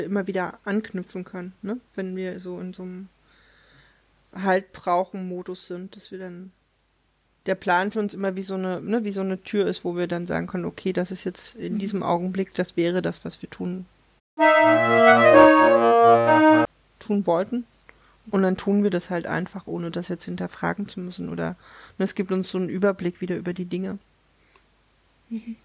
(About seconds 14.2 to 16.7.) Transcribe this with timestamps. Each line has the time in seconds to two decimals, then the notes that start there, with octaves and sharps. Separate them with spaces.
14.40 D#4 E5
14.63 A#2
14.86 A#3
15.07 A#2 F#5
15.16 E5
15.25 D#5
15.33 D#4 C#5
15.57 A#2
15.80 A#3
16.03 A#2
16.26 D#4
16.50 A#2